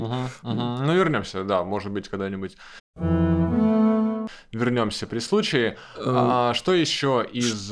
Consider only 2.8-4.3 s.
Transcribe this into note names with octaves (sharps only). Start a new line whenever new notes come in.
F2 E3
A3 B3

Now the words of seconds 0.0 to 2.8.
Угу, угу. Ну, вернемся, да, может быть, когда-нибудь